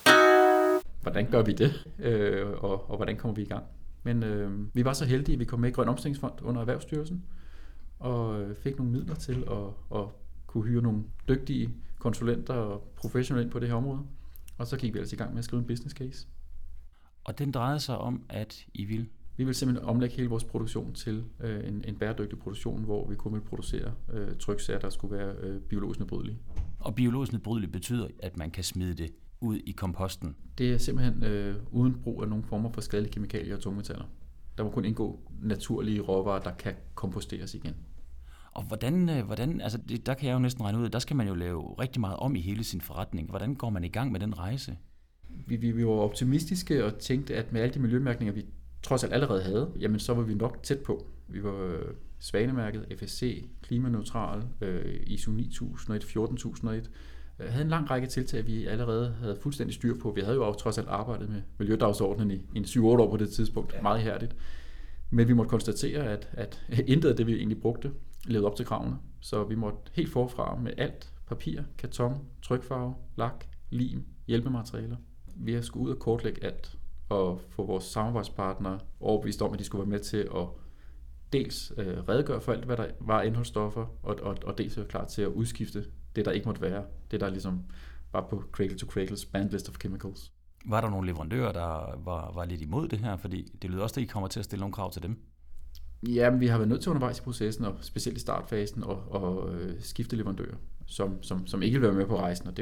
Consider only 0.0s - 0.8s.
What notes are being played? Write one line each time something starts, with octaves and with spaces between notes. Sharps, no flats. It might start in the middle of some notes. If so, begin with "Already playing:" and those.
D#4 E4 F#4 G#5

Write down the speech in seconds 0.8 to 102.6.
hvordan gør vi det, øh, og, og hvordan kommer vi i gang? Men øh, vi var så heldige, at vi kom med i Grøn Omstillingsfond under Erhvervsstyrelsen, og øh, fik nogle midler til at, at kunne hyre nogle dygtige konsulenter og professionelle ind på det her område. Og så gik vi altså i gang med at skrive en business case. Og den drejede sig om, at I vil? Vi vil simpelthen omlægge hele vores produktion til øh, en, en bæredygtig produktion, hvor vi kun vil producere øh, tryksager, der skulle være øh, biologisk nedbrydelige. Og biologisk nedbrydelige betyder, at man kan smide det ud i komposten? Det er simpelthen øh, uden brug af nogen former for skadelige kemikalier og tungmetaller. Der må kun indgå naturlige råvarer, der kan komposteres igen. Og hvordan, øh, hvordan altså det, der kan jeg jo næsten regne ud, der skal man jo lave rigtig meget om i hele sin forretning. Hvordan går man i gang med den rejse? Vi, vi, vi var optimistiske og tænkte, at med alle de miljømærkninger, vi trods alt allerede havde, jamen så var vi nok tæt på. Vi var øh, Svanemærket, FSC, klimaneutral, øh, ISO 9001, 14001, øh, havde en lang række tiltag, vi allerede havde fuldstændig styr på. Vi havde jo også trods alt arbejdet med miljødagsordenen i, i en 7-8 år på det tidspunkt, ja. meget hærdigt. Men vi måtte konstatere, at, at intet af det, vi egentlig brugte, levede op til kravene. Så vi måtte helt forfra med alt, papir, karton, trykfarve, lak, lim, hjælpematerialer. Vi har skulle ud og kortlægge alt. og få vores samarbejdspartnere overbevist om, at de skulle være med til at dels øh, redegøre for alt, hvad der var indholdsstoffer, og, og, og dels være klar til at udskifte det, der ikke måtte være. Det, der ligesom var på Cradle to Cradle's banned list of chemicals. Var der nogle leverandører, der var, var lidt imod det her? Fordi det lyder også, at I kommer til at stille nogle krav til dem. Ja, men vi har været nødt til undervejs i processen, og specielt i startfasen, og, og øh, skifte leverandører, som, som, som ikke vil være med på rejsen, og det